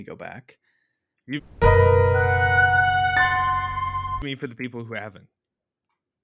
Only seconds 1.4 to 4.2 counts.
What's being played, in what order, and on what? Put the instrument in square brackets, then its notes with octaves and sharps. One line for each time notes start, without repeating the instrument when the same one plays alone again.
[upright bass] F#1 B2 [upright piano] A#4 B4 D#5
[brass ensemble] F#5 [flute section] F#6
[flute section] C6 [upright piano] A6